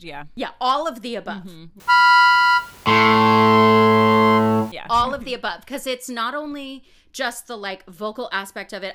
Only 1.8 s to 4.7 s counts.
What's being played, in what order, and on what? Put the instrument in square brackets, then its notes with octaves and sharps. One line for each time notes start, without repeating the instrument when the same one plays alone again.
[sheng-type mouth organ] B5 F6
[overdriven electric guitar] A2 [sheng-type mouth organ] C6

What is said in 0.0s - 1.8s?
Yeah. Yeah, all of the above. Mm-hmm.